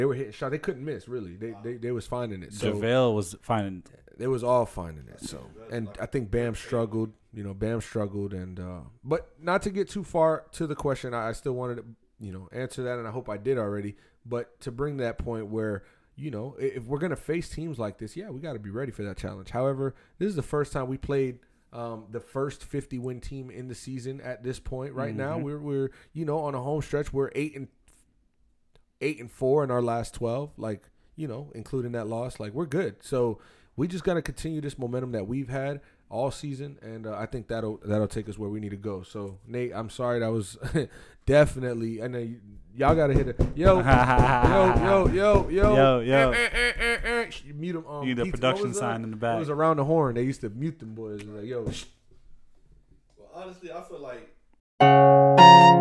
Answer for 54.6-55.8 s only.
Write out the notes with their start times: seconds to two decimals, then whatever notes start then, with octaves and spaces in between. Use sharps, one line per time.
54.80 C#3 F#5
55.37 F3 F4 A#5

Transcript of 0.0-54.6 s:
They were hitting shots. They couldn't miss. Really, they they, they was finding it. So JaVale was finding it. they was all finding it. So, and I think Bam struggled. You know, Bam struggled, and uh but not to get too far to the question. I, I still wanted to, you know, answer that, and I hope I did already. But to bring that point where. You know, if we're gonna face teams like this, yeah, we got to be ready for that challenge. However, this is the first time we played um, the first 50 win team in the season at this point. Right now, we're we're you know on a home stretch. We're eight and eight and four in our last 12 like you know including that loss like we're good so we just got to continue this momentum that we've had all season and uh, i think that'll that'll take us where we need to go so nate i'm sorry that was definitely i know you, y'all gotta hit it yo yo yo yo yo Yo, yo. Eh, eh, eh, eh, eh. Sh- mute them um, You need a Pete- what production was that? sign in the back. it back. was around the horn they used to mute them boys like yo Well, honestly, I feel like